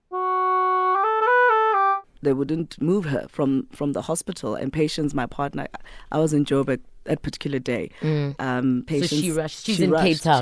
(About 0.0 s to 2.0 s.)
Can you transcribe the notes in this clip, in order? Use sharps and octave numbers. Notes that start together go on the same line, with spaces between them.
F#4
G4
A4
A4
B4
A4
G4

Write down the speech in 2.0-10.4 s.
They wouldn't move her from from the hospital. And Patience, my partner, I was in Joburg that particular day. Um, Patience, she rushed- she's she in Cape. Town.